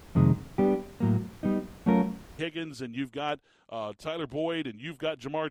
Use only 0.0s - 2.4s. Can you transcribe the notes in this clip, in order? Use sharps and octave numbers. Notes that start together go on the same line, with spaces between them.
F2 C3 D#3 G#3
G3 B3 D4 G4
A2 F#3 A#3
G3 B3 D#4
F#3 A3 C#4 F4 A#4